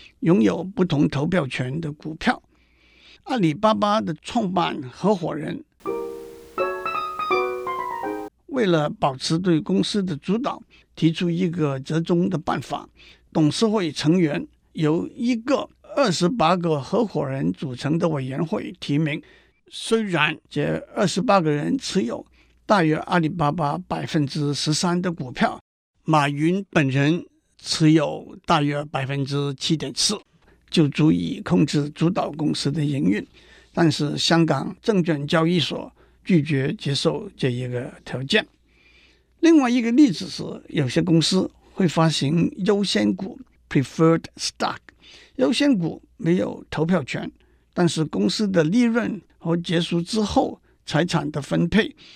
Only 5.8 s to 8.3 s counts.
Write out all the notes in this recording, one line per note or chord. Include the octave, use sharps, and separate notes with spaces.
E4 G4 A#4 D6
F#4 A4 C#5 E6
E6
D#6
D#6
F#4 B4 D6
C6
B5
A#5
D#4 G#4 C5 G5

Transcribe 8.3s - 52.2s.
为了保持对公司的主导，提出一个折中的办法：董事会成员由一个二十八个合伙人组成的委员会提名。虽然这二十八个人持有大约阿里巴巴百分之十三的股票，马云本人持有大约百分之七点四。就足以控制主导公司的营运，但是香港证券交易所拒绝接受这一个条件。另外一个例子是，有些公司会发行优先股 （preferred stock）。优先股没有投票权，但是公司的利润和结束之后财产的分配，